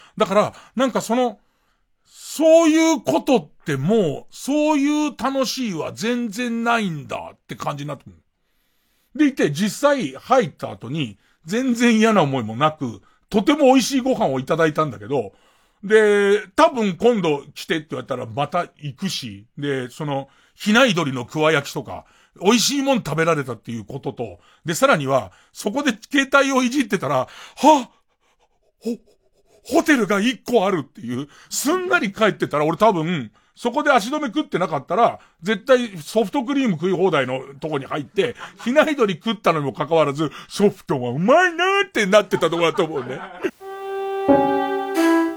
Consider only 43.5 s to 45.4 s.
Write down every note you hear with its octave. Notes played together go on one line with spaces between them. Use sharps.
G4
C#4
E4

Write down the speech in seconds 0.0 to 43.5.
だから、なんかその、そういうことってもう、そういう楽しいは全然ないんだって感じになってくる。でいて、実際入った後に、全然嫌な思いもなく、とても美味しいご飯をいただいたんだけど、で、多分今度来てって言われたらまた行くし、で、その、ひない鳥の桑焼きとか、美味しいもん食べられたっていうことと、で、さらには、そこで携帯をいじってたら、はほ、ホテルが一個あるっていう、すんなり帰ってたら俺多分、そこで足止め食ってなかったら、絶対ソフトクリーム食い放題のとこに入って、ひな鳥食ったのにもかかわらず、ソフトはうまいなーってなってたとこだと思うね。